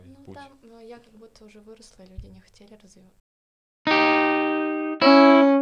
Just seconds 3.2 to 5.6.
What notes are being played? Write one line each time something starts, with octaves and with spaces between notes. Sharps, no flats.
D#4 G4
C#4 E4